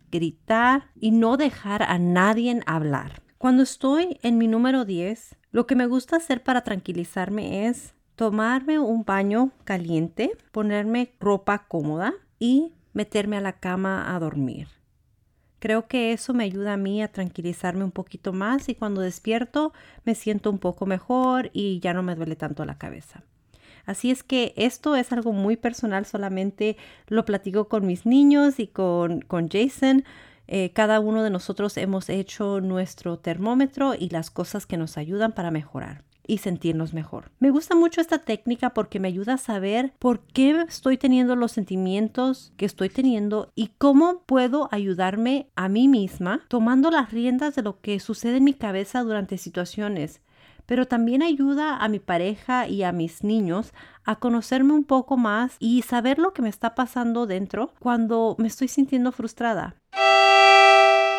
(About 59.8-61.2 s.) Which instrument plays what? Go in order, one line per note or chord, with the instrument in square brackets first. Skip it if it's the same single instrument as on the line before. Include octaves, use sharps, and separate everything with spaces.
[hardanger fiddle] G4 E5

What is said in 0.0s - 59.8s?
gritar y no dejar a nadie hablar. Cuando estoy en mi número 10, lo que me gusta hacer para tranquilizarme es tomarme un baño caliente, ponerme ropa cómoda y meterme a la cama a dormir. Creo que eso me ayuda a mí a tranquilizarme un poquito más y cuando despierto me siento un poco mejor y ya no me duele tanto la cabeza. Así es que esto es algo muy personal, solamente lo platico con mis niños y con, con Jason. Eh, cada uno de nosotros hemos hecho nuestro termómetro y las cosas que nos ayudan para mejorar y sentirnos mejor. Me gusta mucho esta técnica porque me ayuda a saber por qué estoy teniendo los sentimientos que estoy teniendo y cómo puedo ayudarme a mí misma tomando las riendas de lo que sucede en mi cabeza durante situaciones pero también ayuda a mi pareja y a mis niños a conocerme un poco más y saber lo que me está pasando dentro cuando me estoy sintiendo frustrada.